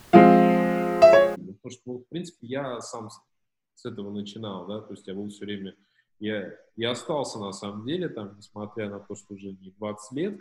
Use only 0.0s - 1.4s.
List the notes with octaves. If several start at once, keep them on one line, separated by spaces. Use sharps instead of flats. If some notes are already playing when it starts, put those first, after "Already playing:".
F3 G#3 C4 F5
E5
C#5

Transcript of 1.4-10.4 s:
Ну, потому что, ну, в принципе, я сам с этого начинал, да, то есть я был все время, я, я остался на самом деле там, несмотря на то, что уже не 20 лет,